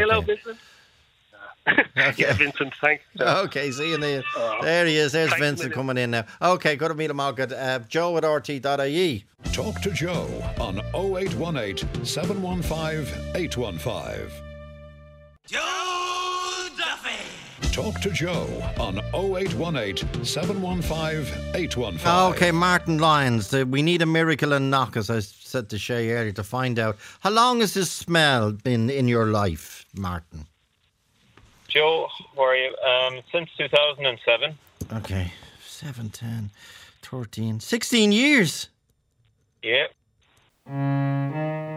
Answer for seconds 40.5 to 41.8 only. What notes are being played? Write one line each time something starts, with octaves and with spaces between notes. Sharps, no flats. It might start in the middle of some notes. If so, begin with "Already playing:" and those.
C#3
D#3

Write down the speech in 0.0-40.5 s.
hello, Vincent. Okay. yeah, Vincent, thanks. Okay, see you there. Oh, there he is. There's Vincent coming in now. Okay, go to meet him all good. Uh, Joe at RTE.ie. Talk to Joe on 0818 715 815. Joe Duffy. Talk to Joe on 0818 715 815. Okay, Martin Lyons. Uh, we need a miracle and Knock, as I said to Shay earlier, to find out how long has this smell been in your life, Martin? Joe, how are you? Um, since 2007. Okay. 7, 10, 13, 16 years. Yeah.